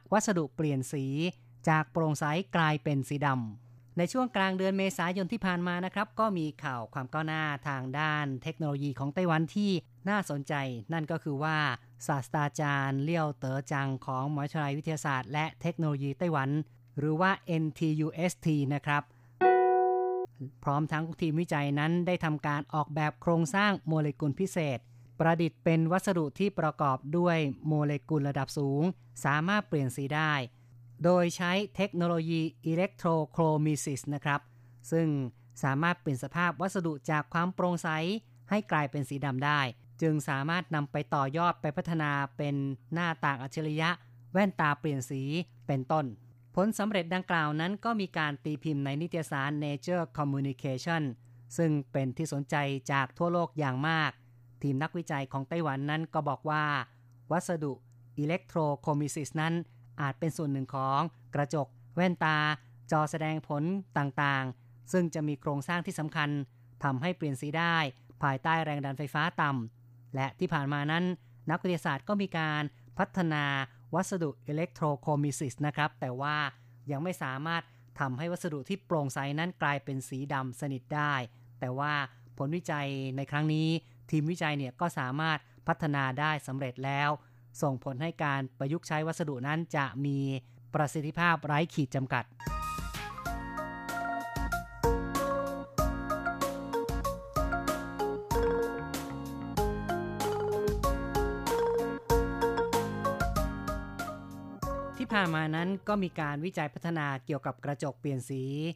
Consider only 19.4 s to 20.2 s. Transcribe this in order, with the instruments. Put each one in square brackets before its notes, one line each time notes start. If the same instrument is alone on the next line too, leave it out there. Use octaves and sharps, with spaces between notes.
[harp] F#4 B4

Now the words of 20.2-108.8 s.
พร้อมทั้งทีมวิจัยนั้นได้ทำการออกแบบโครงสร้างโมเลกุลพิเศษประดิษฐ์เป็นวัสดุที่ประกอบด้วยโมเลกุลระดับสูงสามารถเปลี่ยนสีได้โดยใช้เทคโนโลยีอิเล็กโทรโครมิซิสนะครับซึ่งสามารถเปลี่ยนสภาพวัสดุจากความโปร่งใสให้กลายเป็นสีดำได้จึงสามารถนำไปต่อยอดไปพัฒนาเป็นหน้าต่างอัจฉริยะแว่นตาเปลี่ยนสีเป็นต้น ผลสำเร็จดังกล่าวนั้นก็มีการตีพิมพ์ในนิตยสาร Nature Communication ซึ่งเป็นที่สนใจจากทั่วโลกอย่างมากทีมนักวิจัยของไต้หวันนั้นก็บอกว่าวัสดุอิเล็กโทรโคมิซิสนั้นอาจเป็นส่วนหนึ่งของกระจก แว่นตาจอแสดงผลต่างๆ ซึ่งจะมีโครงสร้างที่สำคัญทำให้เปลี่ยนสีได้ภายใต้แรงดันไฟฟ้าต่ำและที่ผ่านมานั้นนักวิทยาศาสตร์ก็มีการพัฒนาวัสดุอิเล็กโทรโคมิซิสนะครับ แต่ว่ายังไม่สามารถทำให้วัสดุที่โปร่งใสนั้นกลายเป็นสีดำสนิทได้แต่ว่าผลวิจัยในครั้งนี้ทีมวิจัยเนี่ยก็สามารถพัฒนาได้สำเร็จแล้วส่งผลให้การประยุกต์ใช้วัสดุนั้นจะมีประสิทธิภาพไร้ขีดจำกัดที่ผ่านมานั้นก็มีการวิจัยพัฒนาเกี่ยวกับกระจกเปลี่ยนสี